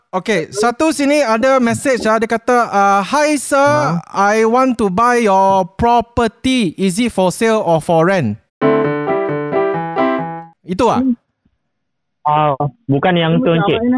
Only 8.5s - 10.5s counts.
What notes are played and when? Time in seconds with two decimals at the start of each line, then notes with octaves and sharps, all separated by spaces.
8.62 D3 A3 C4 E4
8.84 D3
9.07 G3 E4 G4
9.29 D3
9.52 G3 E4 G4
9.74 E3
9.96 C4 E4 G4
10.18 E3